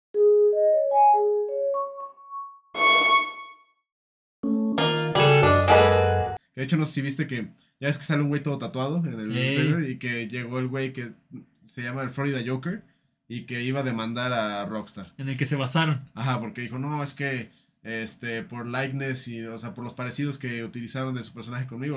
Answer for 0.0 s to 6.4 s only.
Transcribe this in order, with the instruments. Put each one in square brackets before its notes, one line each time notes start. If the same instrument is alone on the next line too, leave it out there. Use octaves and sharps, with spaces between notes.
[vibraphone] G#4
D#5
C#5
G#5
G#4
C#5
C#6
C#6
[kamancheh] C#6
[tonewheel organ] A3 C#4
[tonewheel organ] D#3 [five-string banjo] A#3 [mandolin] F4
[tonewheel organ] C#3 F#4 [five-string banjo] G3 [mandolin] G#4 A4
[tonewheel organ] F#2 [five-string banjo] D4 [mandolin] D#5
[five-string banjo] G#3 A4 B4 [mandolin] A#3 F#4 G#4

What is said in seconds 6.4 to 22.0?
Que de hecho, no sé si viste que ya es que sale un güey todo tatuado en el Ey. trailer y que llegó el güey que se llama el Florida Joker y que iba a demandar a Rockstar. En el que se basaron. Ajá, porque dijo, no, es que este por likeness y, o sea, por los parecidos que utilizaron de su personaje conmigo,